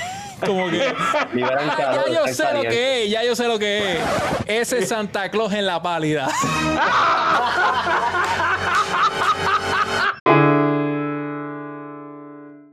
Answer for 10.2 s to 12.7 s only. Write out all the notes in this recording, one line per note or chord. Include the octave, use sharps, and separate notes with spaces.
D3 E4 G#4